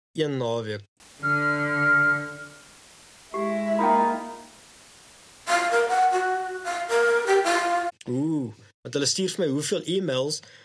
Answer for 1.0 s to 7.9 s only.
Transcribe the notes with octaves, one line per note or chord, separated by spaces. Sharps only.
D3 F6
G#3 E4 G4
A#3 D#4 F4 G5 B5
F5
A#4
F#5
F#4
F5
A#4
G4
F4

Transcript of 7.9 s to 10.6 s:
Ooh, want hulle stuur vir my hoeveel e-mails